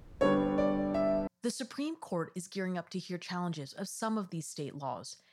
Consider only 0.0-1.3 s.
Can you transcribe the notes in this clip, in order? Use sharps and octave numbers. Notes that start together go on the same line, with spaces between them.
D3 G3 B3 D4 A4 C#5
D5
E5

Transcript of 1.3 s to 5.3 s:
The Supreme Court is gearing up to hear challenges of some of these state laws,